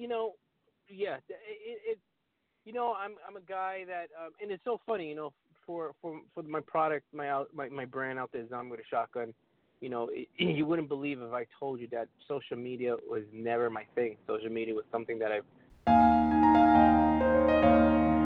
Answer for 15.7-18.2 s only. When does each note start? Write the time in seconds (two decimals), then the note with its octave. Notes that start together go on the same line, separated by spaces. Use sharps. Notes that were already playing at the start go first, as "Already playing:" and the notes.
15.87 D#2 F5 G#5
16.31 D#3 G#5
16.43 A#5
16.54 F5 G#5
16.66 G#5
16.75 D#2 D#5 G5
17.18 D#3 C5
17.35 C#5
17.48 D#5
17.62 D#2 C#5 F5
18.06 D#3